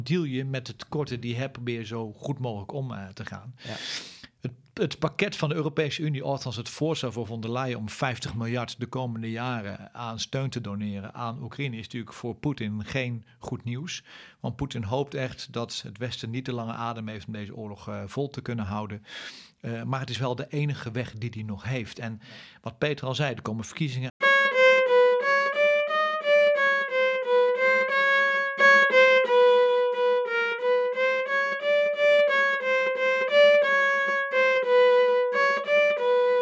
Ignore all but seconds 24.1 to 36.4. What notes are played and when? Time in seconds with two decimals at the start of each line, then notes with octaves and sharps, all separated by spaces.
24.22 C#5
24.55 C5
24.89 B4
25.23 C#5
25.56 D5
25.90 D#5
26.24 D5
26.58 C#5
26.91 C5
27.25 B4
27.58 C5
27.91 C#5
28.59 C#5
28.93 C5
29.27 B4
29.94 B4
30.28 A#4
30.62 B4
30.96 C5
31.29 C#5
31.63 D5
31.96 D5
32.30 C#5
32.63 C5
32.98 C5
33.31 D5
33.65 C#5
34.33 C5
34.65 B4
35.34 C#5
35.67 D5
36.00 B4